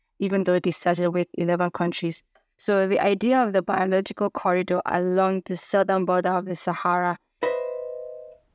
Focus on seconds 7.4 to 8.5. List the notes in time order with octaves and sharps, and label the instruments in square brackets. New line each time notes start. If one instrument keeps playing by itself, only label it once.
[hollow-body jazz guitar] B4 C5 D#5 E5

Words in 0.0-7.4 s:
even though it started with 11 countries. So the idea of the biological corridor along the southern border of the Sahara